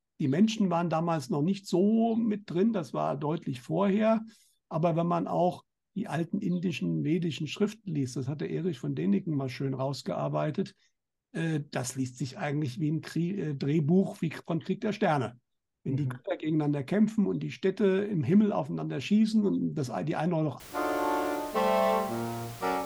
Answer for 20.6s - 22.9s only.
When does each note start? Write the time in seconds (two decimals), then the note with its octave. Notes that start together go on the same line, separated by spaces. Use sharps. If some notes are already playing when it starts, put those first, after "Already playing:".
20.75 D4 D#4 F4 F#4 A4 C#5
21.54 G3 A3 C5
22.10 A#2
22.62 F#3 C#4 A4 A#4 D5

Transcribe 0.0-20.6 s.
Die Menschen waren damals noch nicht so mit drin, das war deutlich vorher. Aber wenn man auch die alten indischen, vedischen Schriften liest, das hatte Erich von Däniken mal schön rausgearbeitet, äh, das liest sich eigentlich wie ein Krieg, äh, Drehbuch wie von Krieg der Sterne. Wenn die Mhm. Götter gegeneinander kämpfen und die Städte im Himmel aufeinander schießen und das, die eine noch